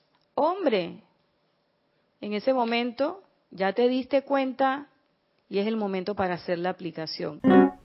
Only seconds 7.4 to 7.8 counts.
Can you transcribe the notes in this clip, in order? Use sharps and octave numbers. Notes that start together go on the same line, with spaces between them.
G3 C4 C#4 F#4